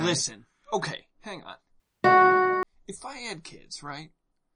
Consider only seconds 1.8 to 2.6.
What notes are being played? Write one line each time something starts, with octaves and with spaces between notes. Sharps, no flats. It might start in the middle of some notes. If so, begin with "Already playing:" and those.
F#4